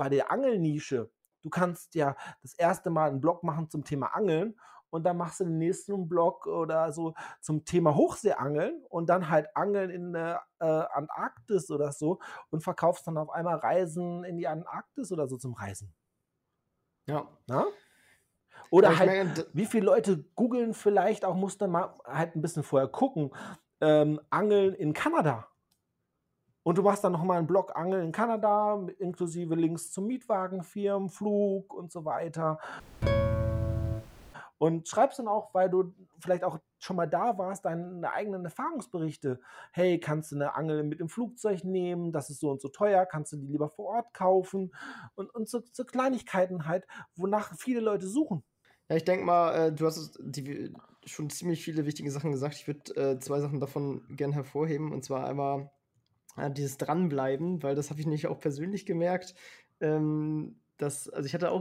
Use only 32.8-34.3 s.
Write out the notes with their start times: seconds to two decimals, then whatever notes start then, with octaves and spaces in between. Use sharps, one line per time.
33.02 E1 A2 C#5